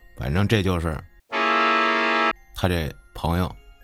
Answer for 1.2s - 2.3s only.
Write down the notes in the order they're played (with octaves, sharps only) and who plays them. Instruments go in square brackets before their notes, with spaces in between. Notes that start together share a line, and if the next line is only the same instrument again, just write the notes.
[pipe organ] A#3 C#4 E4 F4 G#4 A4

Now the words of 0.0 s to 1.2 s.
反正这就是